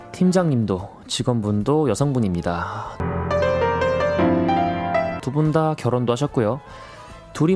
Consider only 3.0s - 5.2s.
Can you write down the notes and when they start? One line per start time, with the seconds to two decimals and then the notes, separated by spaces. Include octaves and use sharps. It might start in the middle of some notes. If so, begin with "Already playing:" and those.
Already playing: F1 E2 C3
3.31 D5
3.42 C5
3.61 A#4
3.81 C5
4.00 D5
4.18 G2 F3 C4 E4
4.48 G5
4.57 F5
4.94 E5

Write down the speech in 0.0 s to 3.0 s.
팀장님도 직원분도 여성분입니다.